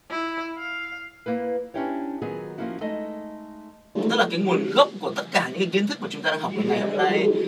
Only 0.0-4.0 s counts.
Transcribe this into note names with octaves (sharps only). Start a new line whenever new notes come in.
E4
F5
A#3 E4 B4
C#4 D4 E4 G4 C5 C#5
D#3 F#3 B3 F4 G#4
F3 F#3 A#3 C#4 E4 F#4
G#3 A3 D#4 D#5